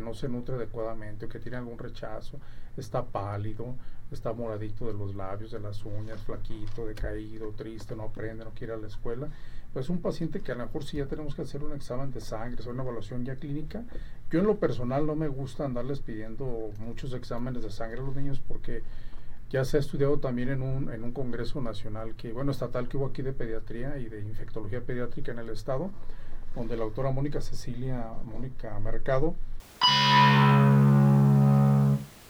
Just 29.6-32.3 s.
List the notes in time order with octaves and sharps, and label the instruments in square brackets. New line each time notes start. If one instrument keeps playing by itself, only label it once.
[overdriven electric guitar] C#2 B5